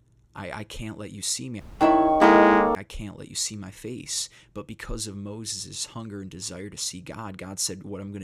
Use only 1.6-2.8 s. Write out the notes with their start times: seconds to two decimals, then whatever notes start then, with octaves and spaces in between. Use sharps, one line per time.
1.81 D#3 D4 E4 C#5 E5
2.21 G#3 A#3 E4 A4 D#5